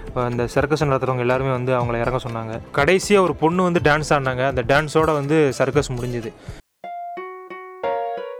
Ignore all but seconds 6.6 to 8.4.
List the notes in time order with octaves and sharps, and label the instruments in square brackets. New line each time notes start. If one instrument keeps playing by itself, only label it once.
[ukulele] F5
F#4
F#4
[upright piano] A#4 C#5 [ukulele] F5
[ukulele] B4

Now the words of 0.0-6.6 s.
அந்த சர்க்கஸ் நடத்துகிறவங்க எல்லாருமே வந்து அவங்கள இறங்க சொன்னாங்க. கடைசியாக ஒரு பொண்ணு வந்து டான்ஸ் ஆடினாங்க. அந்த டான்ஸோட வந்து சர்க்கஸ் முடிஞ்சுது.